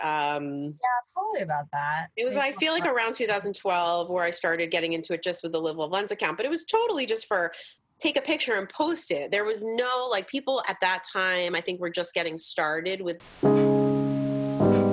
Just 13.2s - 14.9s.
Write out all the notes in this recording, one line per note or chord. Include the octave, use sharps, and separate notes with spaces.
C#3 G#3 D#4 G#4
G#2 G3 B3